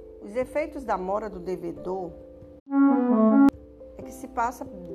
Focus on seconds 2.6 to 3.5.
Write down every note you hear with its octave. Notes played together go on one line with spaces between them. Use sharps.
C#4
B3
A3
C#4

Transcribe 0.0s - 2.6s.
os efeitos da mora do devedor